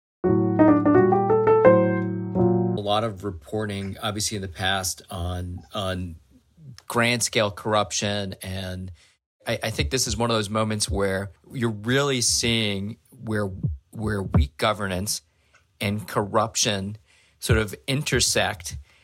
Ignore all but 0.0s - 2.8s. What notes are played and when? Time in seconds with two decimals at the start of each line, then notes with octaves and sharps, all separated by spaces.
0.24 A2 F#3 F#4
0.59 D#4
0.68 D4
0.85 D4
0.94 A#2 G3 F#4
1.12 G4
1.30 A4
1.47 A4
1.65 A2 F#3 C5
2.35 A#2 F#3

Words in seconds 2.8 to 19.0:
lot of reporting, obviously in the past, on on grand scale corruption, and I, I think this is one of those moments where you're really seeing where where weak governance and corruption sort of intersect,